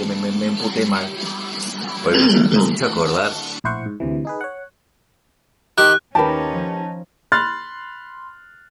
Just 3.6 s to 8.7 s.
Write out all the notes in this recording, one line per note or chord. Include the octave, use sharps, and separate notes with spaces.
A#1 A2 E4 C5 F#5 C#6
G#2
D2 C3 E3
D#4 G#4 B4
C#5 F#5
D#3 G4 F#6
D#2 C#4 D#4 G4 A#4 B4 A5 E7
F3
B5 C6 F6 F#6 A6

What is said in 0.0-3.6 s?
me, me, me emputé mal. Pues me has hecho acordar.